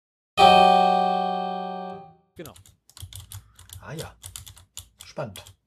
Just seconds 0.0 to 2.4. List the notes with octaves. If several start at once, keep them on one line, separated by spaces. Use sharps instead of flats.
F#3 F#4 G4 D#5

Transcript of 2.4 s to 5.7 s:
Genau. Ah ja. Spannend.